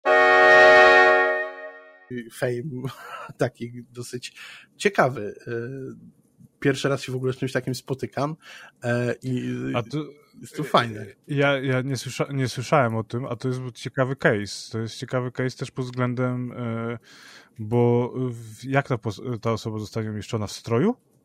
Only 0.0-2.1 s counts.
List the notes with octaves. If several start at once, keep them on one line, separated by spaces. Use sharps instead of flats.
C#4 F#4 A#4 C#5 D#5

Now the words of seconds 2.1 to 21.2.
fame taki dosyć ciekawy. E, pierwszy raz się w ogóle z czymś takim spotykam e, i jest to fajne. Ja, ja nie, słysza, nie słyszałem o tym, a to jest ciekawy case. To jest ciekawy case też pod względem, e, bo jak ta, ta osoba zostanie umieszczona w stroju?